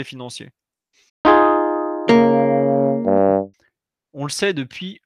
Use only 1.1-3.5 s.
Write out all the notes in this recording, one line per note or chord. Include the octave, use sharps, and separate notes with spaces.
D#4 F4 G#4
C#3 A#3
G2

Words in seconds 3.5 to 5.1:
On le sait depuis.